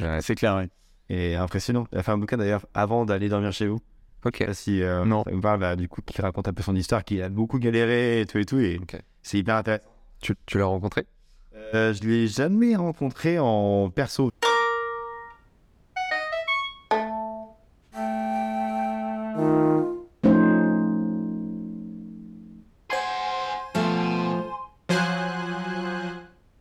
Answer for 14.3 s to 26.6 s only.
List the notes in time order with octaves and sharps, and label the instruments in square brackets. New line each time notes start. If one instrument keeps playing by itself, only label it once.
[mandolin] A#4 D6
[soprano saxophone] F#5
D#5
E5
C#6
[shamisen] A3
[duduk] A3 [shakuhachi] G5
[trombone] D#3 [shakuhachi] F4
[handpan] F3 A3 C#4 D#4 C5
[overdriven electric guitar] G#4 F#5 [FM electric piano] C5 G#5 C6
[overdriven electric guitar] B2 [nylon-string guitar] F3 A3
[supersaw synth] F3 F#3 C5 G#5 F#6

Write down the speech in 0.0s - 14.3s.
Ouais. C'est clair, oui. Et impressionnant. Il a fait un bouquin d'ailleurs avant d'aller dormir chez vous. Ok. Je sais pas si euh, Non. ça vous parle, bah, du coup, qui raconte un peu son histoire, qu'il a beaucoup galéré et tout et tout. Et c'est hyper intéressant. Tu, tu l'as rencontré? Euh, je l'ai jamais rencontré en perso.